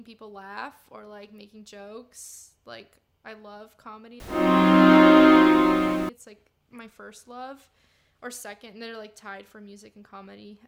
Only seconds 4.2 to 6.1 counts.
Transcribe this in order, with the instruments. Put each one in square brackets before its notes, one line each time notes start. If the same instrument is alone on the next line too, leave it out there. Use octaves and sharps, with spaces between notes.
[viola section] F#3 C4 D#4 F4